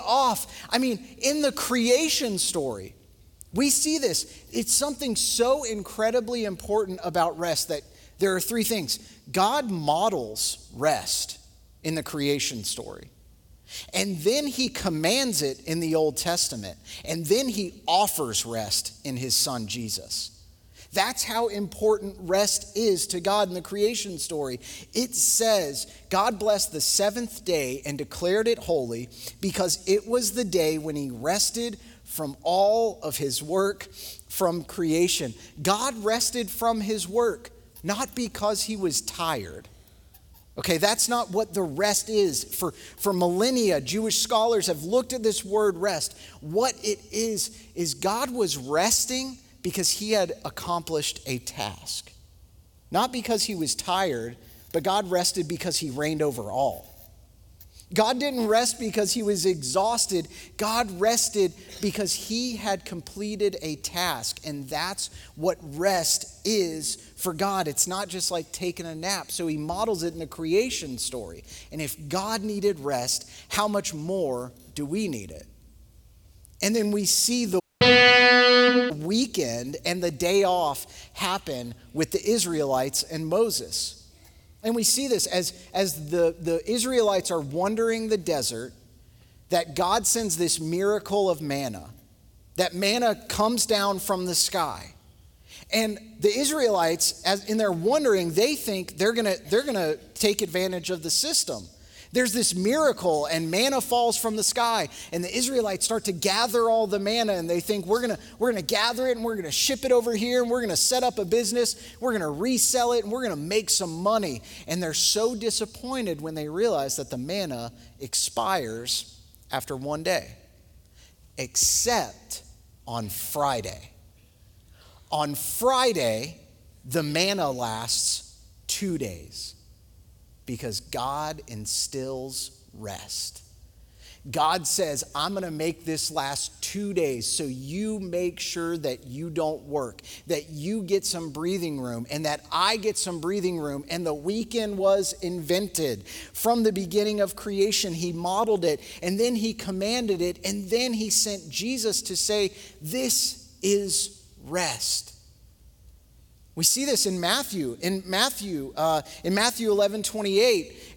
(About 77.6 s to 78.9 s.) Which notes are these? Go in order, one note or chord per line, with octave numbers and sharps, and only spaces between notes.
B3